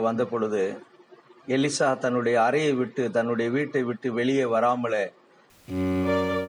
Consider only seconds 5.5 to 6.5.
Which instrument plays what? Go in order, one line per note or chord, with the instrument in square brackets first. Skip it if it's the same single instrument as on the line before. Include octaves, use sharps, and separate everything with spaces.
[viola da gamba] F#2
[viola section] A#4 D5